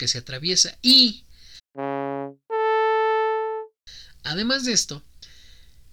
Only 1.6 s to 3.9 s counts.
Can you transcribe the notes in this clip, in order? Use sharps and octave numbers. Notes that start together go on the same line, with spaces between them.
C#3
A4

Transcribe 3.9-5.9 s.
además de esto,